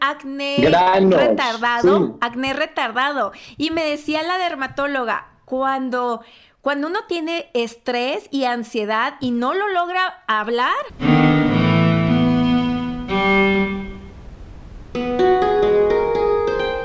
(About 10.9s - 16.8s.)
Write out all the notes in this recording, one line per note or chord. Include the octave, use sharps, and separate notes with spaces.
D3 D#3 B3
A2 E3
B3
G3
B3
F#4
G#4
G#3
A#4
G#4
C5
G5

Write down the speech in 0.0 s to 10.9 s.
acné retardado, acné retardado. Y me decía la dermatóloga, cuando, cuando uno tiene estrés y ansiedad y no lo logra hablar,